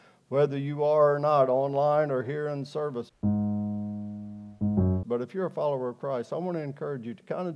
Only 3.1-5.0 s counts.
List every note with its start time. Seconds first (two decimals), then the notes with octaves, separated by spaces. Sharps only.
3.23 G#2
4.61 G#2
4.77 F#2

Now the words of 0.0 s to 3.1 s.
whether you are or not, online or here in service.